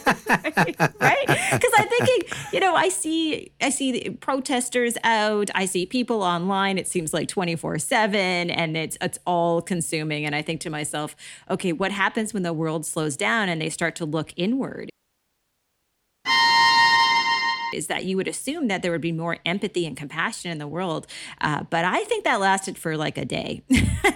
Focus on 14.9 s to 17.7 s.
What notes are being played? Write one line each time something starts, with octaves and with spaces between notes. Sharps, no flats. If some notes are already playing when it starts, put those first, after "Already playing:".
A#5 C6